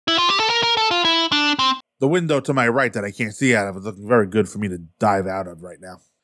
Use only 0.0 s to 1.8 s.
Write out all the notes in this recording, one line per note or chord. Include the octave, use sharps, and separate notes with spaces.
E4
F4
G4
A4
A#4
A#4
A4
F4
E4
D4
C4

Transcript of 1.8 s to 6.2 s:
The window to my right that I can't see out of is looking very good for me to dive out of right now.